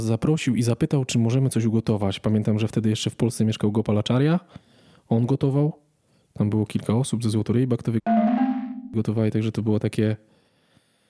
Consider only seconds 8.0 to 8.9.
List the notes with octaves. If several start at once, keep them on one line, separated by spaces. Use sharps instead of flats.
A3
G#3
B3
C4